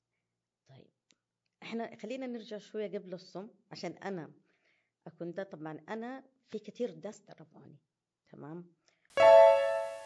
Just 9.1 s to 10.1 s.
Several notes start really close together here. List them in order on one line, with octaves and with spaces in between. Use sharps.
C#5 E5 A5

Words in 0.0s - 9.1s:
طيب إحنا خلينا نرجع شوية قبل الصم عشان أنا أكون ده طبعا أنا في كثير ناس دربوني تمام